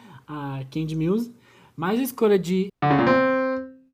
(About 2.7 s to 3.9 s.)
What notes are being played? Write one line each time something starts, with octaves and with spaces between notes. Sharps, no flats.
D3
C#3
A#2
C4